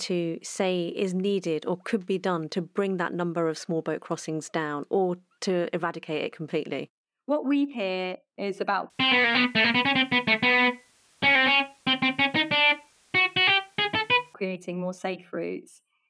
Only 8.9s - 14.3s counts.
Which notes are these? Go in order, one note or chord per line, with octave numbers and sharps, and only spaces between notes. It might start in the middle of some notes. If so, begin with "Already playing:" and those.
C4
B3
A#3
B3
A3
A#3
B3
C#4
C4
B3
A3
B3
C#4
C4
C#4
C4
C4
C#4
D#4
D4
F#4
F#4
G4
G#4
A4
B4